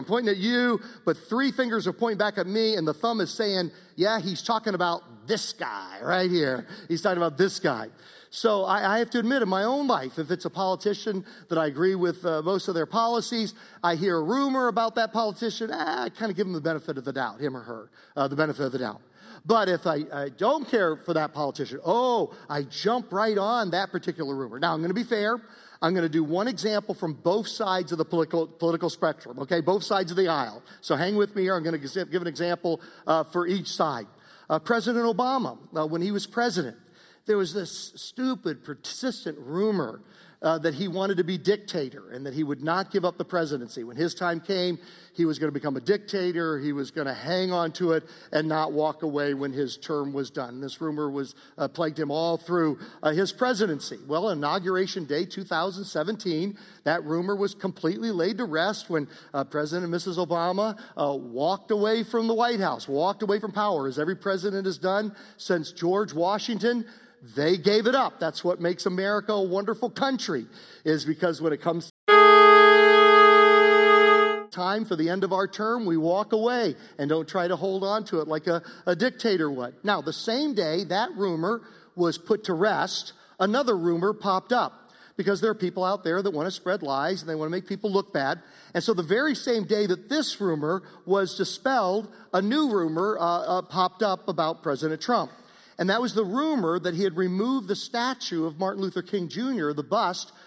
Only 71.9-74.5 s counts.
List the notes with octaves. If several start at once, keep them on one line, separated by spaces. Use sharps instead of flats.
A3 G#4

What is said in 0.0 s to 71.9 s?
I'm pointing at you, but three fingers are pointing back at me, and the thumb is saying, yeah, he's talking about this guy right here. He's talking about this guy. So I, I have to admit in my own life, if it's a politician that I agree with uh, most of their policies, I hear a rumor about that politician, ah, I kind of give him the benefit of the doubt, him or her, uh, the benefit of the doubt. But if I, I, don't care for that politician, oh, I jump right on that particular rumor. Now, I'm going to be fair. I'm going to do one example from both sides of the political, political spectrum, okay? Both sides of the aisle. So hang with me here. I'm going to give an example uh, for each side. Uh, president Obama, uh, when he was president, there was this stupid, persistent rumor uh, that he wanted to be dictator and that he would not give up the presidency. When his time came, he was going to become a dictator. He was going to hang on to it and not walk away when his term was done. This rumor was uh, plagued him all through uh, his presidency. Well, inauguration day 2017, that rumor was completely laid to rest when uh, President and Mrs. Obama uh, walked away from the White House, walked away from power, as every president has done since George Washington. They gave it up. That's what makes America a wonderful country, is because when it comes